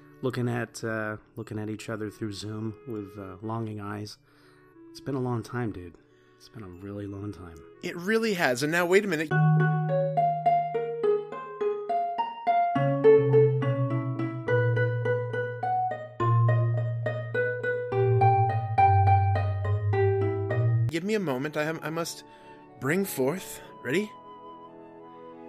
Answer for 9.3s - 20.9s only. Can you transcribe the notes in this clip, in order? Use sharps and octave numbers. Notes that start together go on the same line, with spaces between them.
D#3 F#4
F#4
C#5
F5
F5
A#4
G#4
C5
G#4
F5
A#5
F5
C#3 C#4
A4
C3
A4
B2 C#4
E4
E4
A#2 B4
B4
B4
B4
F#5
D#5
A#2 F4
D#5
D#5
D#5
B4
B4
A#2 G4
A2
G#2
A2 G5
D#5
G2 G5
G5
D#5
G#2 D#5
G4
E4
A#2 D#5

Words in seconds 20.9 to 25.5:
Give me a moment. I, have, I must bring forth. Ready?